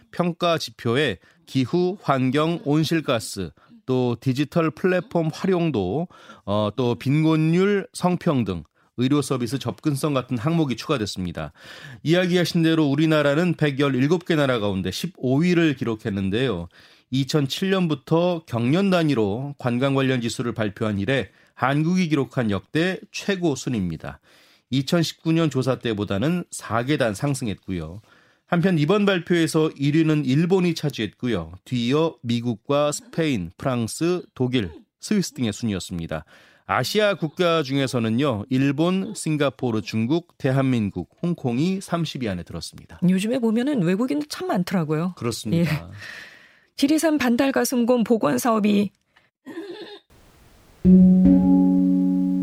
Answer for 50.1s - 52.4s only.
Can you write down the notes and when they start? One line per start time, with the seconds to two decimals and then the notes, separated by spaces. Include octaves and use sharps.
50.85 F#3
51.25 C#4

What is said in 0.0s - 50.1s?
평가 지표에 기후, 환경, 온실가스, 또 디지털 플랫폼 활용도, 어, 또 빈곤율, 성평등, 의료 서비스 접근성 같은 항목이 추가됐습니다. 이야기하신 대로 우리나라는 117개 나라 가운데 15위를 기록했는데요. 2007년부터 경년 단위로 관광 관련 지수를 발표한 이래 한국이 기록한 역대 최고 순입니다. 2019년 조사 때보다는 4계단 상승했고요. 한편 이번 발표에서 1위는 일본이 차지했고요. 뒤이어 미국과 스페인, 프랑스, 독일, 스위스 등의 순이었습니다. 아시아 국가 중에서는요, 일본, 싱가포르, 중국, 대한민국, 홍콩이 30위 안에 들었습니다. 요즘에 보면은 외국인들 참 많더라고요. 그렇습니다. 예. 지리산 반달 가슴곰 복원 사업이